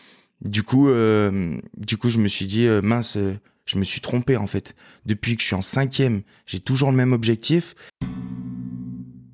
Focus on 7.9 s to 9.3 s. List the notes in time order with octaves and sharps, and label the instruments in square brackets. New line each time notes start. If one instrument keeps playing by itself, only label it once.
[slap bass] C2 B2 F#3 A3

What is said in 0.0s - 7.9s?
Du coup euh, du coup je me suis dit mince je me suis trompé en fait. Depuis que je suis en cinquième, j'ai toujours le même objectif.